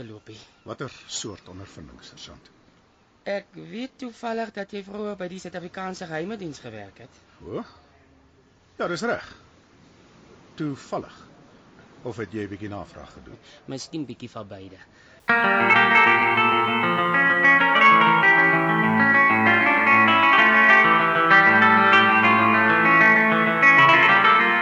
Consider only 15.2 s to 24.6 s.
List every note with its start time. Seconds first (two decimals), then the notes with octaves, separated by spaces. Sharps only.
15.29 A#3
15.44 G3
15.60 A#2
15.70 A4
15.76 A#3 G4
15.91 A#3 A4
16.06 A#2 G4
16.21 A#2
16.37 A#2 A4
16.52 A#2
16.68 A#2
16.83 F3
16.98 F3
17.14 C#4
17.30 F3
17.44 C#4
17.60 C#4 A#4
17.75 A3 D5
17.81 C#5
17.91 E3
18.01 A#4
18.06 E3
18.23 E3 G4
18.38 C#4
18.53 E3
18.69 A3
18.84 A2
19.00 C#4
19.14 C#4
19.30 A2
19.46 G3 F4
19.61 C#4
19.66 D4
19.77 A2
19.87 C#4
19.92 A2
20.07 C#4 E4
20.23 C#4
20.33 G4
20.38 A3 F4
20.54 C#4
20.69 A3 G4
20.84 E3
21.00 E3
21.15 E3
21.31 G3 G4
21.47 A2
21.62 G3 A4
21.77 G3
21.92 A2 G4
22.08 A2
22.23 C#4 F4
22.39 A2
22.54 A3
22.70 E3
22.85 C#4
23.01 A3
23.16 A3
23.32 E3
23.47 E3
23.63 C#4
23.78 C#3 E4
23.89 E4
23.93 A#3 F4
24.03 A4
24.08 G3 G4
24.24 A#3 A4
24.39 A#3 F4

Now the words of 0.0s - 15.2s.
loopie. Watter soort ondervinding, sergeant? Ek weet toevallig dat jy vroeër by die Suid-Afrikaanse geheime diens gewerk het. O. Ja, dis reg. Toevallig. Of het jy 'n bietjie navraag gedoen? Miskien bietjie van beide.